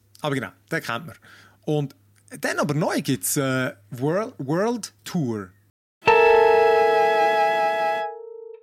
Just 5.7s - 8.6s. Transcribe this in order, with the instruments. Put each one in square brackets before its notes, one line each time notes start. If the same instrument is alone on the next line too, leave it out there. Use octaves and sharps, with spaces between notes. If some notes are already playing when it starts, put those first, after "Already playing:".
[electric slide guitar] A4 A#4 A5 [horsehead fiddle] E5 G#5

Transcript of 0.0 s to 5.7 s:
aber genau, den kennt man. Und dann aber neu gibt es äh, World, World Tour.